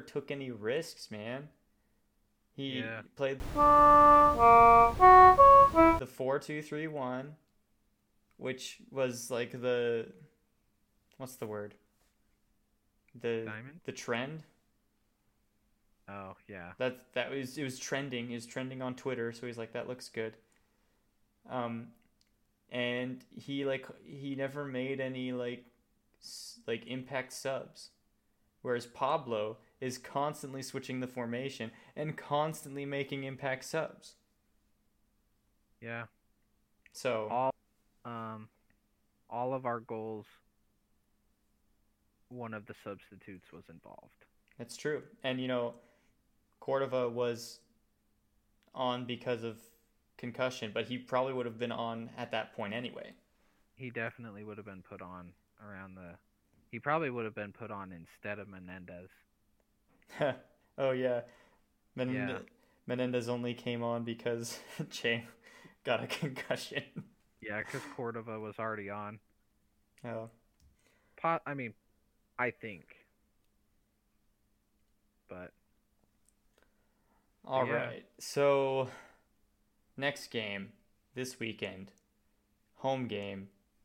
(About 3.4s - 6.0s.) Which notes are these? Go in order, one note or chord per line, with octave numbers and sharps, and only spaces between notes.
D4
A#3
F#4
C#5
E4